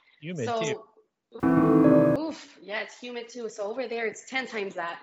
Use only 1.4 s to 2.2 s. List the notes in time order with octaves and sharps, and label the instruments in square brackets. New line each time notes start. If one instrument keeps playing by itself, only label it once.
[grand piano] E3 [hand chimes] C4
[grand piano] D#3
[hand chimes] A4
[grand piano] C3 [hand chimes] D5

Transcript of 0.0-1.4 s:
Humid so, too.